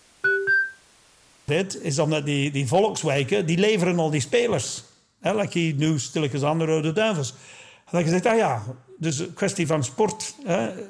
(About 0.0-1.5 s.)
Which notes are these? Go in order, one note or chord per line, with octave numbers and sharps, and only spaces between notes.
G4 F#6
G6